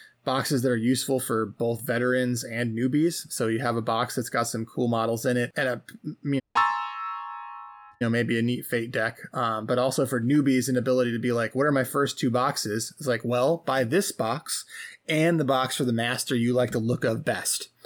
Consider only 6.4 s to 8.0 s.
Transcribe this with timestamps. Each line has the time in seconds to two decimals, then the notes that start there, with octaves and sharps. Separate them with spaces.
6.55 G#5 A#5 C6 C#6 E6 A6